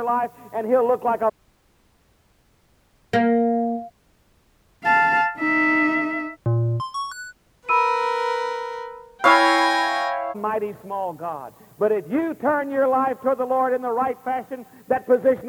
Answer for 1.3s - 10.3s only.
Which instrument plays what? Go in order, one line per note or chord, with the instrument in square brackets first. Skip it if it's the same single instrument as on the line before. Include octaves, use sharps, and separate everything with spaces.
[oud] A#3
[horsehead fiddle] F5 A5
D#4 E5
[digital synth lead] A#2
C6
C#6
F#6
[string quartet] A#4 B4 [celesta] B5 E6 D#7
[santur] E4 C#5 F5 [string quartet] G5 G#5 A#6 [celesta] B5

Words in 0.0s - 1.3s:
life, and he'll look like a